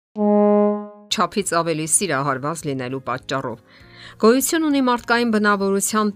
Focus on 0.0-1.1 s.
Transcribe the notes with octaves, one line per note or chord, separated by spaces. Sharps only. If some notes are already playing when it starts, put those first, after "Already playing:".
G#3